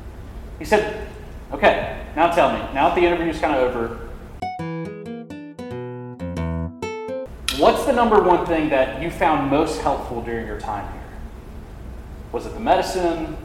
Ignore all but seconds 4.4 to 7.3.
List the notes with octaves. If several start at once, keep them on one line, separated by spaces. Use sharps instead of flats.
F#5
E3
G#3
A#3
D4
B3
B2
F2
E2
A4
C4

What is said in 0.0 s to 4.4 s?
He said, Okay, now tell me, now that the interview is kind of over,